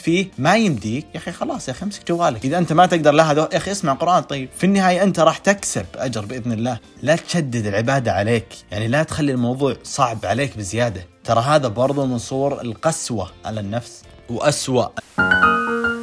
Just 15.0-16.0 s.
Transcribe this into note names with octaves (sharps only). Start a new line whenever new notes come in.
F#2 F6
F#6
A#3 D#6 F6
A#3
F6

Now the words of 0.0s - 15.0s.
فيه ما يمديك يا أخي خلاص يا أخي امسك جوالك. إذا أنت ما تقدر لا هذا يا أخي اسمع قرآن. طيب في النهاية أنت راح تكسب أجر بإذن الله. لا تشدد العبادة عليك يعني لا تخلي الموضوع صعب عليك بزيادة. ترى هذا برضو من صور القسوة على النفس وأسوأ